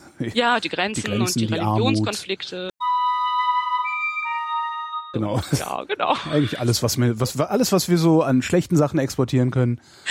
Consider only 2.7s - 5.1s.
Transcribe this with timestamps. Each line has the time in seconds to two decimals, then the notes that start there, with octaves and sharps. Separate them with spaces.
2.81 B5 D#6
3.84 D7
4.24 A#5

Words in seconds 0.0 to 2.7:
Ja, die Grenzen, die Grenzen und die, die Religionskonflikte.